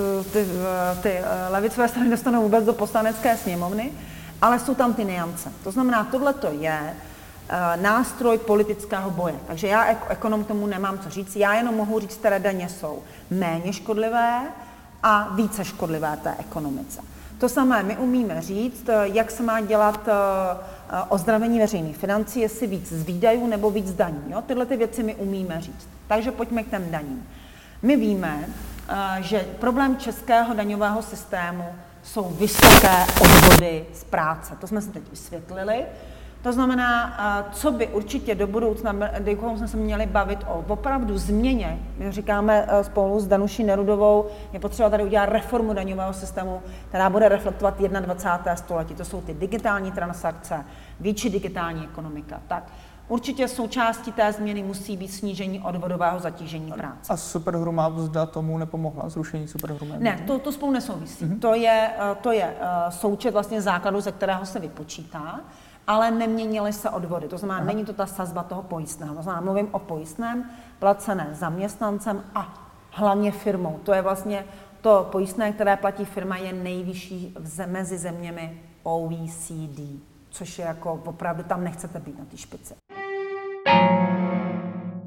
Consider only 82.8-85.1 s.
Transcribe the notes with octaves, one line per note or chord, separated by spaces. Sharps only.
G4
A2 F3 F#3 C#5 G#5 A#5